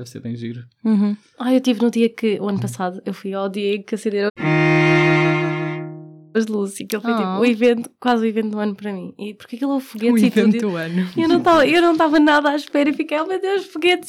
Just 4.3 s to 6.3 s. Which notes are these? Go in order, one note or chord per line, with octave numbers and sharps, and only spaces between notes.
D#3 F4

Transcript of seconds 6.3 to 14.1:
as luzes e que ele foi Ah. tipo o evento, quase o evento do ano para mim. E porque aquilo O foguetes e tudo. evento do ano. Eu não estava eu não estava nada à espera e fiquei, oh meu Deus, foguetes!